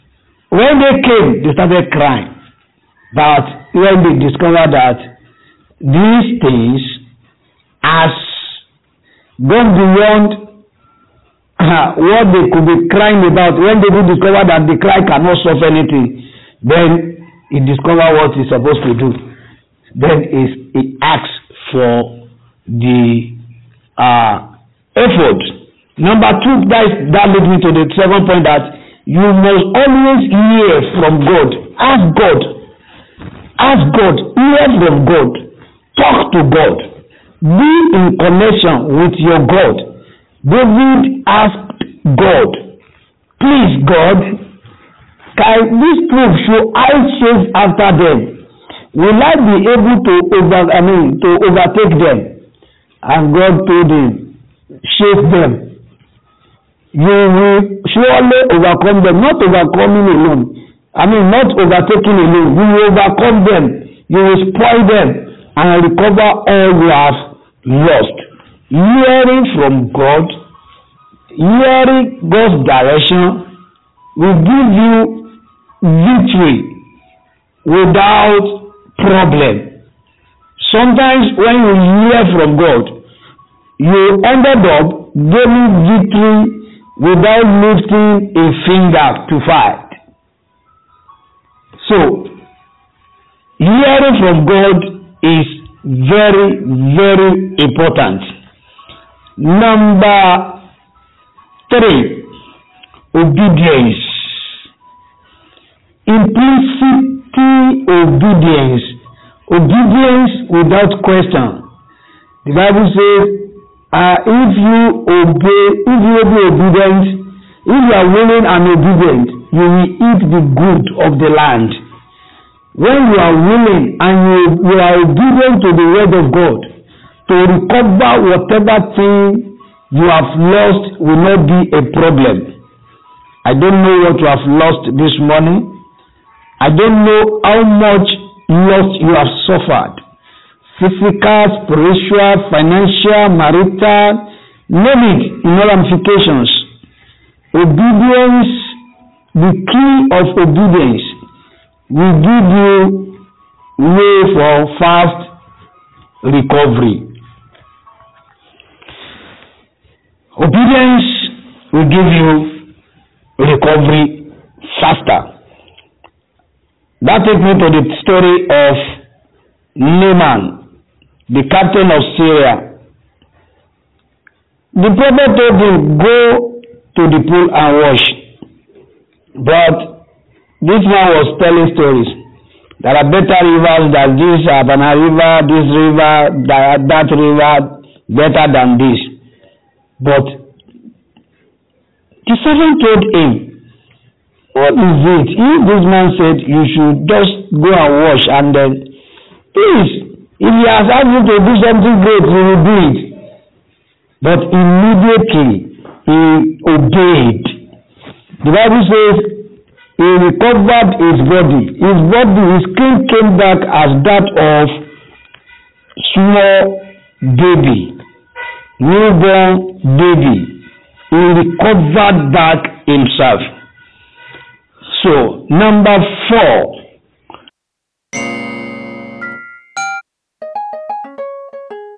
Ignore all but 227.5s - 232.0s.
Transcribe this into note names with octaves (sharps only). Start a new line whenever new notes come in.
C#2 A#2 C#3 C7 C#7 F7
F6 B6
G5 F6 D7
D#5
G#5
D#5
G#5
C#4
C#5
C#5
G#4